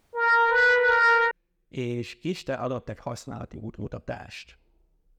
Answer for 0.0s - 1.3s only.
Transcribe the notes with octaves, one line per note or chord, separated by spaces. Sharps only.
A#4
B4
A#4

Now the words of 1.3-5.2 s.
és Isten adott egy használati útmutatást